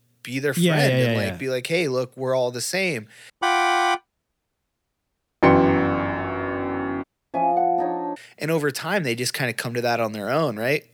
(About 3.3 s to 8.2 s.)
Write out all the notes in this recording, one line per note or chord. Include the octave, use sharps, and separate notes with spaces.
F4 F#5 G5 B5 D6
G1 F#2 E3 G5 C6 C#7
F3 C#4 E5 G#5
F#5
D4 D#4 C#5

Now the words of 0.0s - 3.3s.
be their friend Yeah, yeah, and like be like, hey, look, we're all the same.